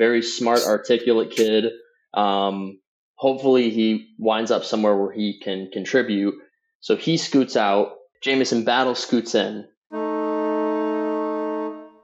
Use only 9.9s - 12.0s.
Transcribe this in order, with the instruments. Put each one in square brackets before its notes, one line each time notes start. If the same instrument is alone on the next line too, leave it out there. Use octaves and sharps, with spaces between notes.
[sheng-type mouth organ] A3 D#4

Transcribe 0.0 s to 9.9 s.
Very smart, articulate kid. Um, hopefully, he winds up somewhere where he can contribute. So he scoots out. Jamison Battle scoots in,